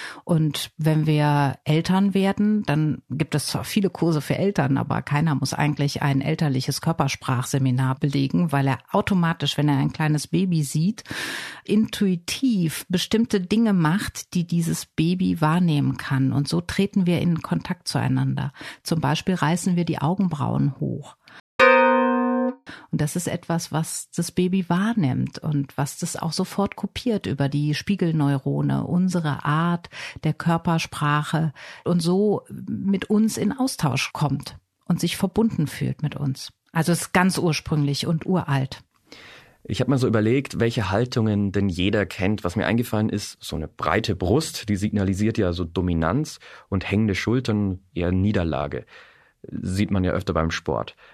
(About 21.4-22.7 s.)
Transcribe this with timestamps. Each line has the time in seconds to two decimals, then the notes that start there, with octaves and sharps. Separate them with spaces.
21.60 B3 A#4 C5